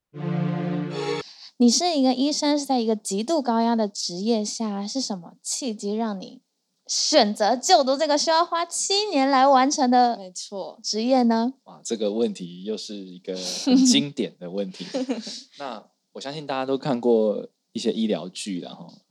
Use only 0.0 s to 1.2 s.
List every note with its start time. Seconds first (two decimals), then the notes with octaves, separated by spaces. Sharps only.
0.12 D3 F3
0.88 G#4 A#4 C#6 E6 A6 C#7